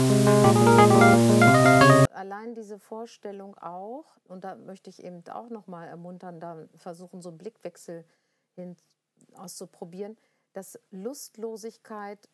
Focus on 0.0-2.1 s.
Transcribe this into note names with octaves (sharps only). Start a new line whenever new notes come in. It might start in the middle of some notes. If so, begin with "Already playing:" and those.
Already playing: C3
G#3
G#3
A#2 G4
G#4
A#2
A#4
G#3 G#4
G4
A#2
F5
A#2
G#3
F5
C3
D#5
C3 F5
C#3 C#5
D#5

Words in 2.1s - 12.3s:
allein diese Vorstellung auch, und da möchte ich eben auch nochmal ermuntern, da versuchen, so einen Blickwechsel hin auszuprobieren, dass Lustlosigkeit